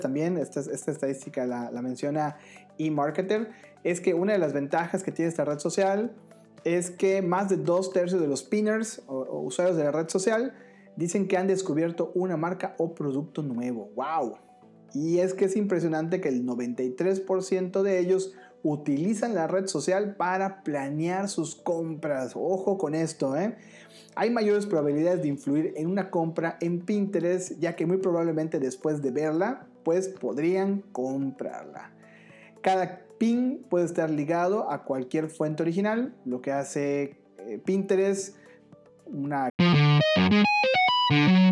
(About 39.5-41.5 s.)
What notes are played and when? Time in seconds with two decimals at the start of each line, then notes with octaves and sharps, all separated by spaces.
39.60 F3
39.74 D3
40.01 D#5
40.16 F#2
40.31 G#3
40.45 G#5
40.64 C5
40.75 F#5
40.88 B5
41.10 D3
41.27 F#3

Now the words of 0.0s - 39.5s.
también, esta, esta estadística la, menciona eMarketer, es que una de las ventajas que tiene esta red social es que más de dos tercios de los pinners o, usuarios de la red social dicen que han descubierto una marca o producto nuevo. ¡Wow! Y es que es impresionante que el 93% de ellos utilizan la red social para planear sus compras. Ojo con esto, ¿eh? Hay mayores probabilidades de influir en una compra en Pinterest, ya que muy probablemente después de verla, pues podrían comprarla. Cada pin puede estar ligado a cualquier fuente original, lo que hace eh, Pinterest una